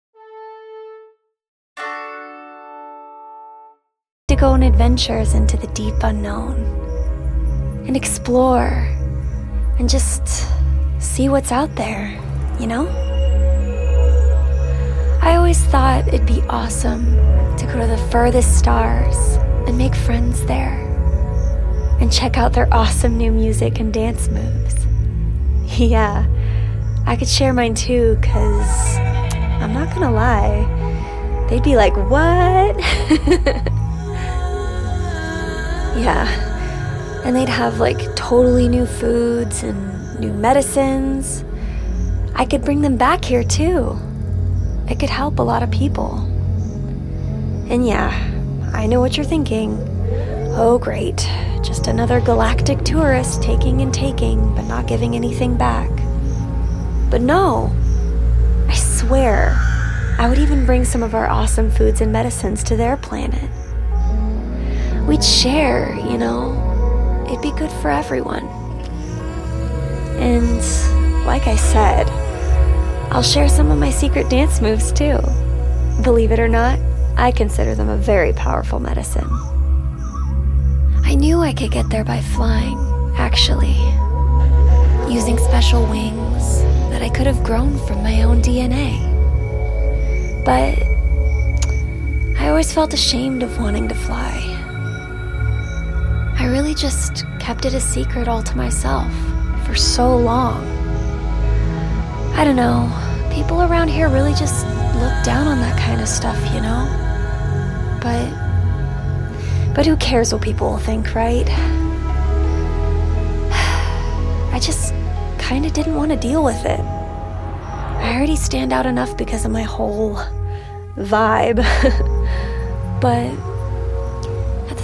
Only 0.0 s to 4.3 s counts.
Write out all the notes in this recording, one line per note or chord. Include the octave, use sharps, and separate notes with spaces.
A4
D4 F#4 A4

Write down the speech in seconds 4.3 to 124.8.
to go on adventures into the deep unknown and explore and just see what's out there, you know? I always thought it'd be awesome to go to the furthest stars and make friends there and check out their awesome new music and dance moves. Yeah, I could share mine too, because I'm not gonna lie, they'd be like, What? yeah. And they'd have like totally new foods and new medicines. I could bring them back here too. It could help a lot of people. And yeah, I know what you're thinking. Oh, great. Just another galactic tourist taking and taking, but not giving anything back. But no, swear, I would even bring some of our awesome foods and medicines to their planet. we'd share, you know? It'd be good for everyone. And like I said, I'll share some of my secret dance moves too. Believe it or not, I consider them a very powerful medicine. I knew I could get there by flying, actually, using special wings that I could have grown from my own DNA. But I always felt ashamed of wanting to fly. I really just kept it a secret all to myself for so long. I don't know, people around here really just look down on that kind of stuff, you know? But. But who cares what people think, right? I just kinda didn't want to deal with it. I already stand out enough because of my whole vibe. but at the